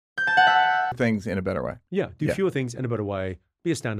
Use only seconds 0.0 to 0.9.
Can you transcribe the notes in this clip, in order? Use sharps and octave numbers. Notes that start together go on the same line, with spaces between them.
G6
A5
F#5
E5